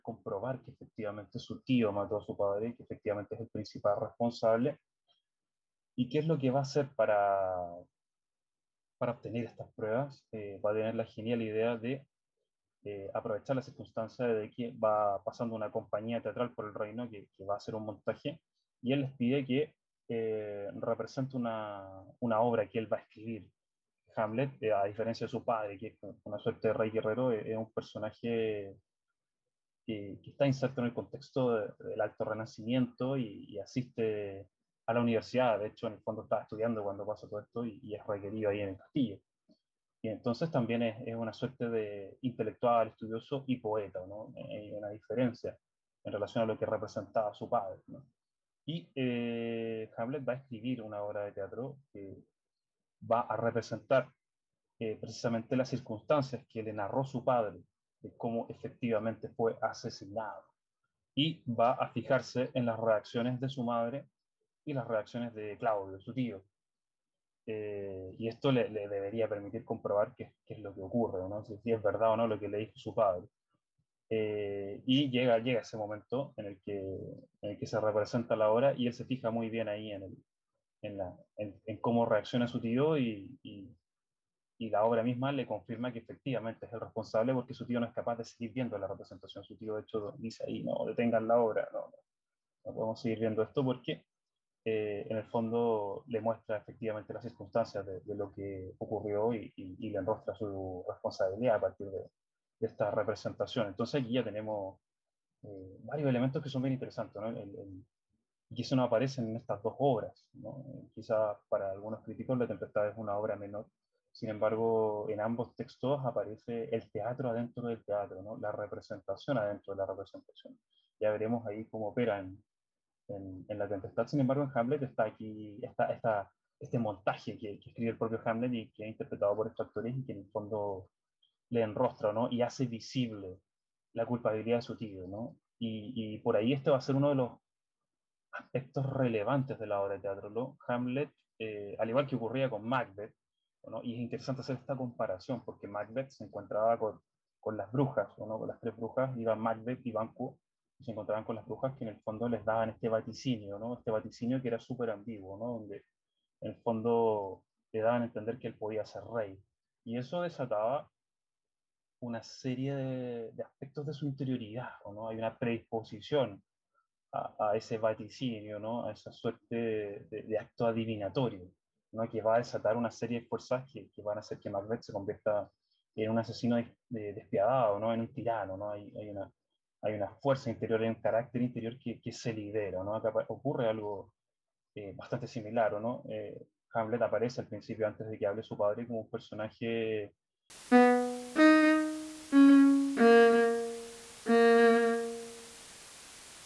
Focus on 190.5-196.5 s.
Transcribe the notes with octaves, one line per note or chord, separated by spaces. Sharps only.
B3
D#4
C#4
A#3
A#3